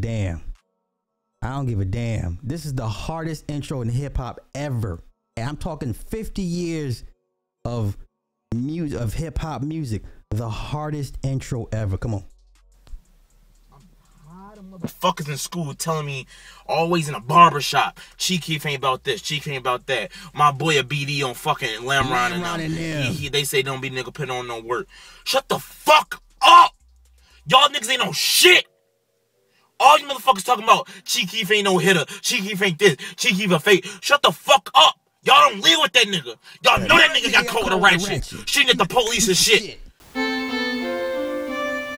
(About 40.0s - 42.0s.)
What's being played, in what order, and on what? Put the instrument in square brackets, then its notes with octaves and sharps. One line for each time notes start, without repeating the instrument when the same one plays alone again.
[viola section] C4 [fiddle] A4
[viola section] B3 [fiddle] A4
[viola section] F4 [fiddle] C5
[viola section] D4
[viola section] C4 [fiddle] D5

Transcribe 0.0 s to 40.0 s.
damn. I don't give a damn. This is the hardest intro in hip hop ever. And I'm talking 50 years of music of hip hop music. The hardest intro ever. Come on. Motherfuckers in school telling me always in a barber shop. Chief ain't about this. Chief ain't about that. My boy a BD on fucking Lamron and them. He, he, they say don't be nigga put on no work. Shut the fuck up. Y'all niggas ain't no shit. All you motherfuckers talking about Chief Keef ain't no hitter. Chief Keef ain't this. Chief Keef a fake. Shut the fuck up. Y'all don't live with that nigga. Y'all know that nigga got caught with a ratchet. Shooting at the police and shit.